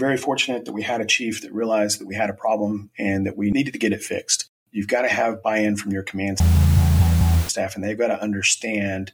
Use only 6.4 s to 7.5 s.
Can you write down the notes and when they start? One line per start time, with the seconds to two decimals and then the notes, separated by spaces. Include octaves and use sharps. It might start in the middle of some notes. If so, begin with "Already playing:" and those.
Already playing: E2 G3
6.55 C#3
6.77 E2
6.99 E2
7.20 E2